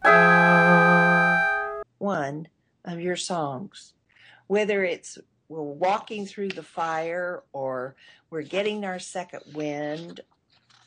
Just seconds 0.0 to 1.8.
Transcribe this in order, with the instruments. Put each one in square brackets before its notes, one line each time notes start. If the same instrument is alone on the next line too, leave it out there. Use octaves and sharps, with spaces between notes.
[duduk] F3 [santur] G#4 E5 G#5 [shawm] G5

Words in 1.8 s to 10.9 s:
one of your songs. Whether it's we're walking through the fire or we're getting our second wind